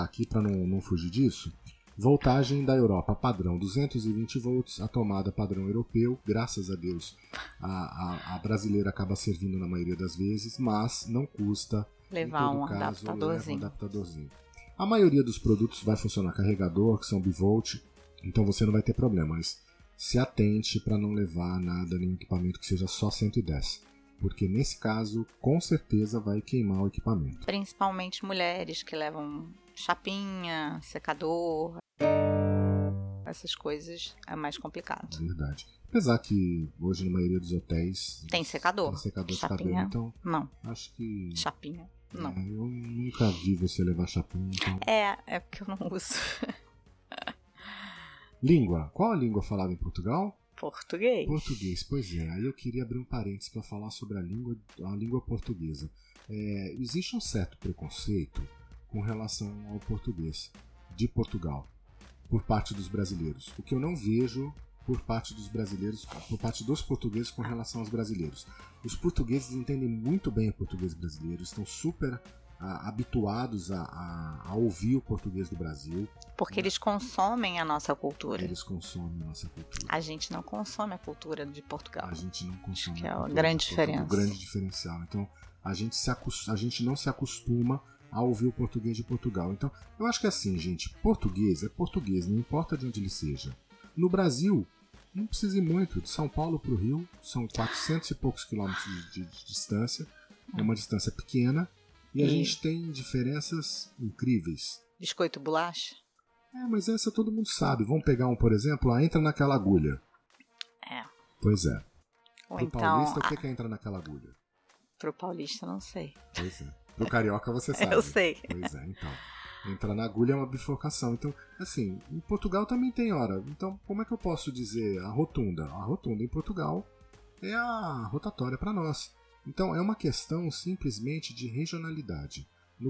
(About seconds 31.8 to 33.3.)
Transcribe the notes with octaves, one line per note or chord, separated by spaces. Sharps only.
G2 D3 D#4